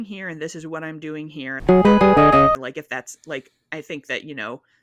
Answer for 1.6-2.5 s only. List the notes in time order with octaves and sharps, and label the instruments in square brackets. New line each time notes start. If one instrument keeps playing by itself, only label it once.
[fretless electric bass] F#3 [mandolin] G#4
[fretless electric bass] G#3 [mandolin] B4
[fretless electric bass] G3 [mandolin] G#4
[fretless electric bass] D3 [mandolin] D#5
[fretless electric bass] C#3 [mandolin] D#5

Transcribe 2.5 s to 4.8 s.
Like if that's like I think that, you know,